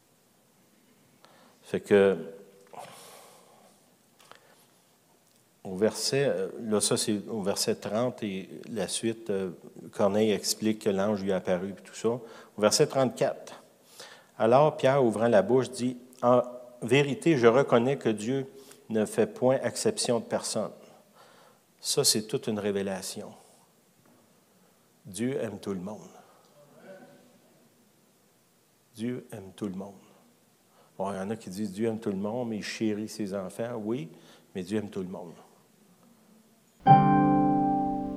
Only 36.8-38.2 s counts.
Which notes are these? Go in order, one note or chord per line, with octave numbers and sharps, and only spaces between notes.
D3 G3 C4 G5